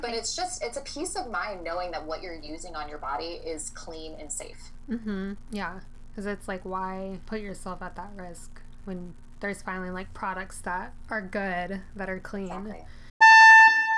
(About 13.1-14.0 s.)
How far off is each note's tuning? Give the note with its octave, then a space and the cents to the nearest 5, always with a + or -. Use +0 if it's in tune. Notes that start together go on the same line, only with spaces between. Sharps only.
A5 +20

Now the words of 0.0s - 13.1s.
but it's just it's a peace of mind knowing that what you're using on your body is clean and safe mm-hmm yeah because it's like why put yourself at that risk when there's finally like products that are good that are clean exactly.